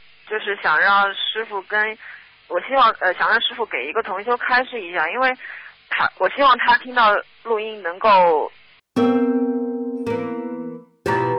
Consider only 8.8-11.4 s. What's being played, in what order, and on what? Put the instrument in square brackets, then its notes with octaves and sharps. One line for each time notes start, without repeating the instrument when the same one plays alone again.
[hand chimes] B3 A#4 [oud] C4 E5
[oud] E3 A#3
[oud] B2 E3 F3 [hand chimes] G4 A#5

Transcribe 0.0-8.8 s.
就是想让师傅跟，我希望呃想让师傅给一个同修开示一下，因为他我希望他听到录音能够